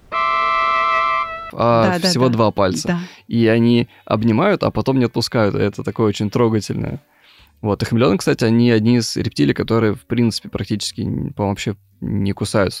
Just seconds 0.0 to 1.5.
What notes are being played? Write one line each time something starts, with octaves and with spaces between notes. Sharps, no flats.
E5 C6 D6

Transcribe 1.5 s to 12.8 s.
а Да, да, всего да. два пальца. Да. И они обнимают, а потом не отпускают. Это такое очень трогательное. Вот. И хамелеоны, кстати, они одни из рептилий, которые, в принципе, практически, по-моему, вообще не кусаются.